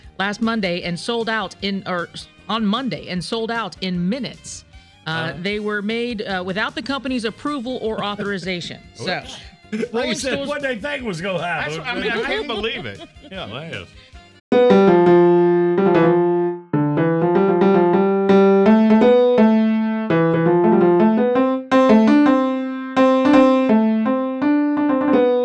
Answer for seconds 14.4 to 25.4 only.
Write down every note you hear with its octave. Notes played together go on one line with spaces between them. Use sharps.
B3
G3
F3
F3
G3
F3
E3
F3
D3
E3
F3
G3
F3
G3
F3
G3
G3
A3
A3
B3
A3
E3
E3
F3
A3
G3
F3
A3
B3
C4
C4
A3
D4
C4
C4
D4
C4
A3
C4
D4
D4
C4
D4
C4
B3